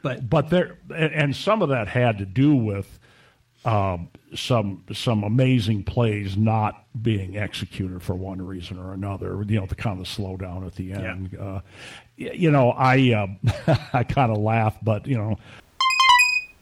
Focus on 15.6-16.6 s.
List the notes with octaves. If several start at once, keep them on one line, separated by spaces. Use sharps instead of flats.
C6
D#7
C6
B5
D#7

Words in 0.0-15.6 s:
but- but there and some of that had to do with um, some some amazing plays not being executed for one reason or another. You know, the kind of slow down at the end. Uh, you know, I uh, I kind of laugh, but you know.